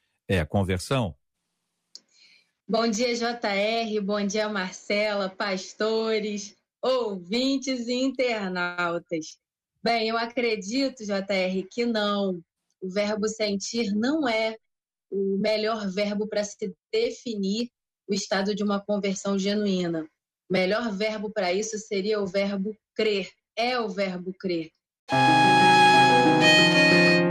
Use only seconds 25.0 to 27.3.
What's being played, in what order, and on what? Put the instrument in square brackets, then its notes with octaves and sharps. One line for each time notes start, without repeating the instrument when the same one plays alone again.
[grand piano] C3 [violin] G#5
[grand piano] D#3
F#3
F#3
F#3
C3
B3
D#3
[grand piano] F3 [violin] D#5
[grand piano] F3
[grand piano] C#4 [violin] D#5
[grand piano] F3
F3